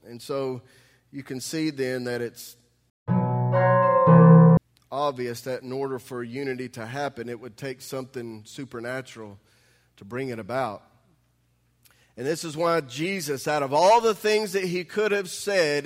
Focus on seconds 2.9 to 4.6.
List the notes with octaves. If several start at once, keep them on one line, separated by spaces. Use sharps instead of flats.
B2 F#3
C#5 F#5 A#5 C6 F6 G#6
C5
C2 E3 A3 A#3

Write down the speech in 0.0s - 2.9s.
And so you can see then that it's